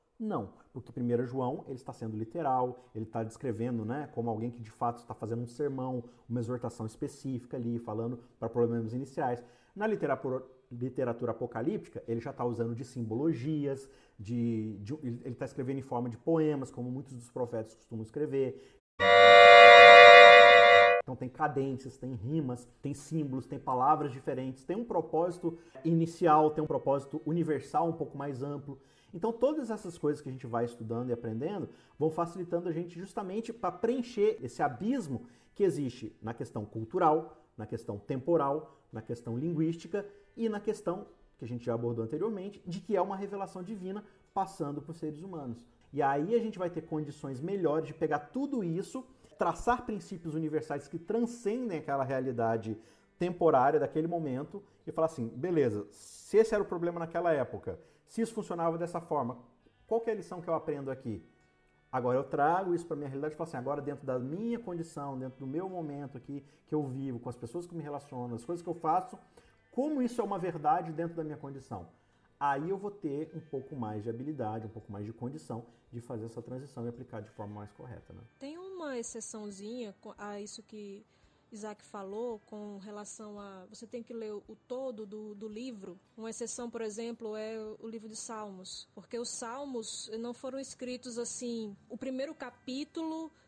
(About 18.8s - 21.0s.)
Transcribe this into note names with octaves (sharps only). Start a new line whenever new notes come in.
B4 C#5 D5 F5 A#6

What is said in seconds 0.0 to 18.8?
Não, porque 1 João ele está sendo literal, ele está descrevendo né, como alguém que de fato está fazendo um sermão, uma exortação específica ali, falando para problemas iniciais. Na literatura, literatura apocalíptica, ele já está usando de simbologias, de, de ele está escrevendo em forma de poemas, como muitos dos profetas costumam escrever.